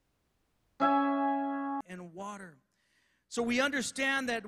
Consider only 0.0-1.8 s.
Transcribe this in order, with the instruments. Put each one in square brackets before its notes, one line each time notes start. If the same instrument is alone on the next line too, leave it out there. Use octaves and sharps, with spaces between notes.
[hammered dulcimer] C#4 E5 G#5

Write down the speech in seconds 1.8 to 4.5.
and Water. So we understand that